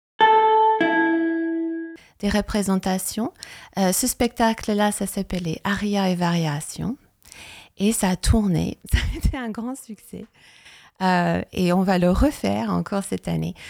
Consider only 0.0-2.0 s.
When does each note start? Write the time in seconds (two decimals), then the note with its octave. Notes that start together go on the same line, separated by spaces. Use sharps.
0.21 A4
0.81 E4